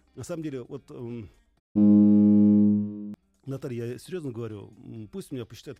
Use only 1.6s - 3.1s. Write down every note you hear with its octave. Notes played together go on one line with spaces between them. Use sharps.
G#2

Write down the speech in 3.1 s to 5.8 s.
Наталья, я серьезно говорю, пусть меня посчитают